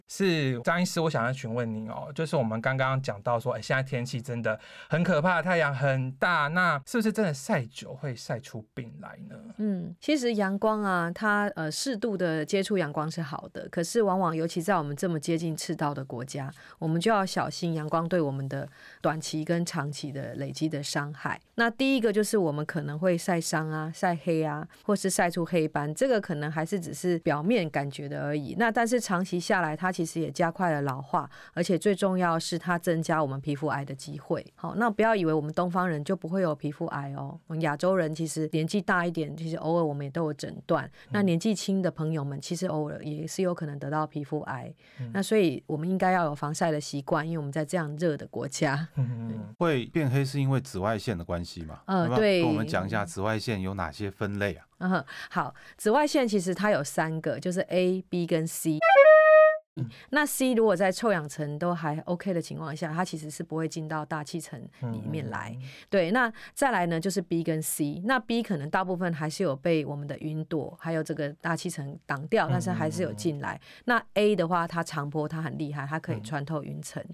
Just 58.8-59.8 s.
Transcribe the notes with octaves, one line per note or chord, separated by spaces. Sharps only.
E5
G5
C#5
D#5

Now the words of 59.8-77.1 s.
嗯、那 C 如果在臭氧层都还 OK 的情况下，它其实是不会进到大气层 里面来。嗯、对，那再来呢就是 B 跟 C。那 B 可能大部分还是有被我们的云朵还有这个大气层挡掉，但是还是有进来。嗯、那 A 的话，它长波它很厉害，它可以穿透云层。